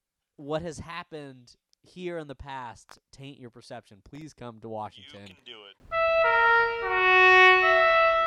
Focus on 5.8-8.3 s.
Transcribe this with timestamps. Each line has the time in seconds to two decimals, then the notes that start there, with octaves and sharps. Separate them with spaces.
5.93 E5
6.24 A#4
6.84 F#4
7.64 E5